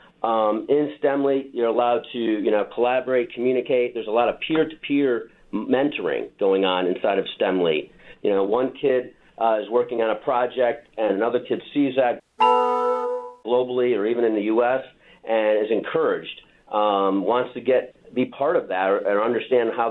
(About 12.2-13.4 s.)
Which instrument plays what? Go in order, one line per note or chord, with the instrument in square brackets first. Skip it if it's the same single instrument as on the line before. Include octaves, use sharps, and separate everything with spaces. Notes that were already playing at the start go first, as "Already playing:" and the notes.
[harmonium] B3 A4 [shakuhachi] B4 [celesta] A5 B5 F7